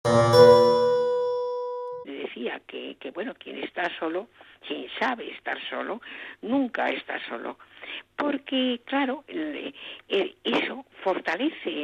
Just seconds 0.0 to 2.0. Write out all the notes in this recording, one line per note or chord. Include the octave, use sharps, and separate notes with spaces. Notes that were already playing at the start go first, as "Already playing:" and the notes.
A#2
B4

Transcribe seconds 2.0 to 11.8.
decía que, que bueno, quien está solo, quien sabe estar solo, nunca está solo. Porque, claro, el- el- eso fortalece